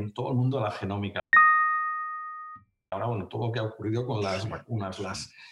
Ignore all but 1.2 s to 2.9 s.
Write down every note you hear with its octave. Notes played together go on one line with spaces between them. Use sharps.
D#6 A#6